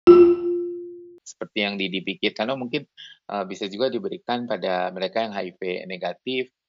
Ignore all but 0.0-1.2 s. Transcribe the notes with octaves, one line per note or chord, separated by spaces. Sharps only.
F4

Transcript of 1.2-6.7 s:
seperti yang dipikir karena mungkin uh, bisa juga diberikan pada mereka yang HIV negatif